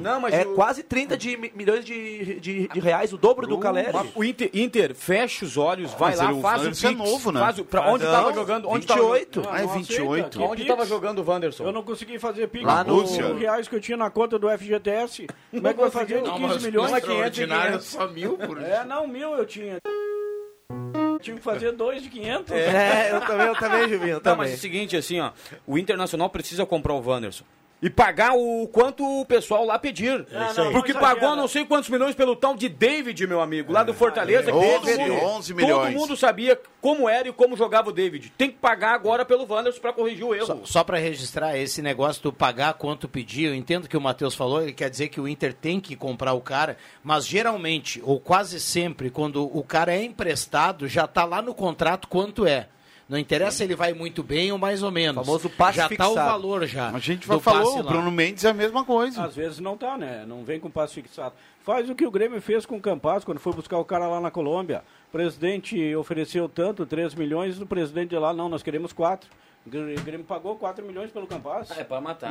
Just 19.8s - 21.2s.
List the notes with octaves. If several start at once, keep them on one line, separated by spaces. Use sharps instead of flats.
G#4
B2
D#4